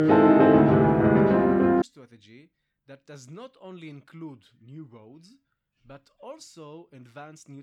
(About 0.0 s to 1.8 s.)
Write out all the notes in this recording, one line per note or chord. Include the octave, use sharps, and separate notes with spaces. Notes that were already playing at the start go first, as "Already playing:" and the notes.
Already playing: D#3
G#3 C4 E4 A4
D#3
G#3 C4 E4 A4
D2
C3 E3 G#3
D2
C3 E3 G#3
G3
C4 F4
G3
C4 F4